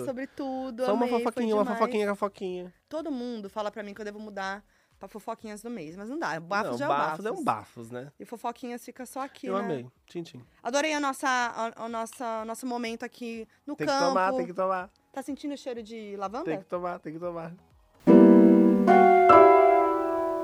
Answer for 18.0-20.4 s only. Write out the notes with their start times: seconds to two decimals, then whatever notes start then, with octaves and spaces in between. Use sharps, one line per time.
18.07 G3 A#3 B3 E4
18.87 F#4 F5 G5
19.29 E4 G4 D5 E6